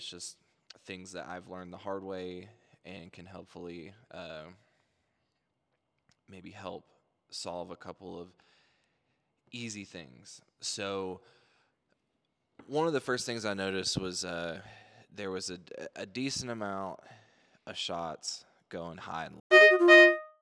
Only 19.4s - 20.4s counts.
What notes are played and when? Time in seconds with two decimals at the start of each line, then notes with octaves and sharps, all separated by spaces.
19.51 F#4 D#5
19.61 G#4
19.70 F#4
19.79 F4
19.88 D#5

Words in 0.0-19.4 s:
It's just things that I've learned the hard way and can hopefully. Uh, maybe help solve a couple of easy things. So, one of the first things I noticed was uh, there was a, a decent amount of shots going high and